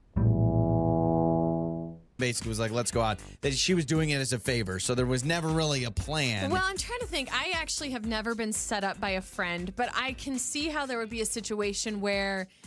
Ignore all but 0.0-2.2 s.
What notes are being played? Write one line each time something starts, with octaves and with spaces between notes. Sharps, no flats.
A#1 E2 A2 G3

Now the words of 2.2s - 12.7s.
basically was like, let's go out, that she was doing it as a favor. So there was never really a plan. Well, I'm trying to think. I actually have never been set up by a friend, but I can see how there would be a situation where